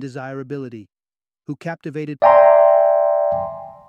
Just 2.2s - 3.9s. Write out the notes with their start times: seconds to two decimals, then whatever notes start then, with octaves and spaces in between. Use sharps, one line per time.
2.22 D5 E5 G5 G#5 A#5 C6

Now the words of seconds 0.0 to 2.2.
desirability, who captivated